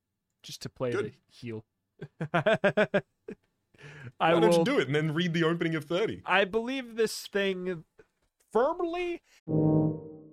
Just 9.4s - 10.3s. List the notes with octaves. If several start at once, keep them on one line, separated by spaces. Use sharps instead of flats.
A1 G2 D#3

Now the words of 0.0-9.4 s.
just to play Good. the heel. I Why will. don't you do it and then read the opening of 30? I believe this thing firmly,